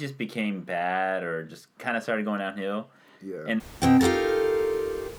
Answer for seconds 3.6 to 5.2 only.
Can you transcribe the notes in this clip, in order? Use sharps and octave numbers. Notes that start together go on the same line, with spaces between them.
B2 C4 G5
D#4 F4 G4 A4 A#4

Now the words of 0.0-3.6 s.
just became bad or just kind of started going downhill. Yeah, And